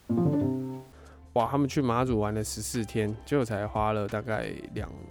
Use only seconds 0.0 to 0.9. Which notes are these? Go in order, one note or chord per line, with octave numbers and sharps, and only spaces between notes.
A#2
F3
D3
D4
C3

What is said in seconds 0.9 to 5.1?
哇，他们去马祖玩了十四天，结果才花了大概两